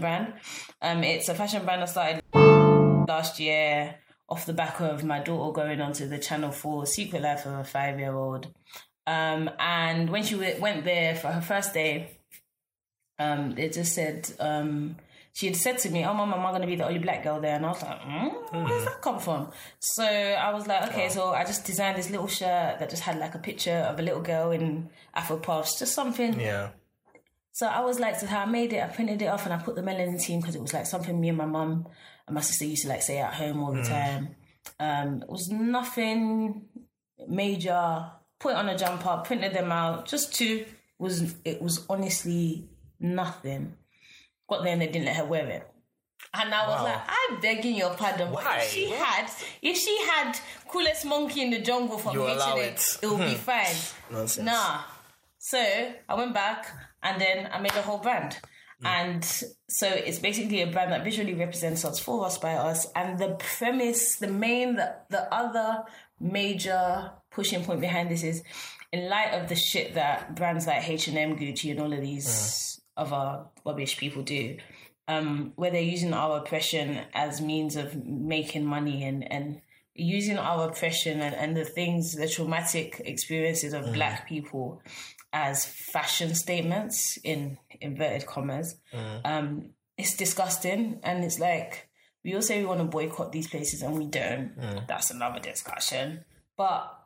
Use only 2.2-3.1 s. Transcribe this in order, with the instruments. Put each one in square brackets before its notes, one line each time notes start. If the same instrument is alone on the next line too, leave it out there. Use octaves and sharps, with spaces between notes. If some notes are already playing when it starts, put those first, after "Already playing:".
[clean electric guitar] G2 D3 F3 A3 C#4 [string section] A4